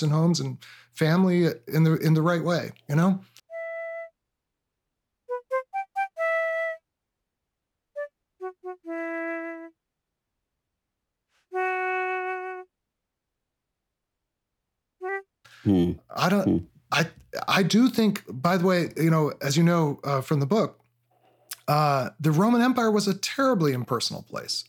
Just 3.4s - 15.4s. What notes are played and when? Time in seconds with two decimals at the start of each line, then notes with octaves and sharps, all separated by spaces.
3.51 E5
5.29 B4
5.51 C5
5.74 G5
5.96 G5
6.18 E5
7.96 D5
8.41 F#4
8.64 F#4
8.85 E4
11.53 F#4
15.01 F#4
15.09 G4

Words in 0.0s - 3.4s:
and homes and family in the in the right way, you know?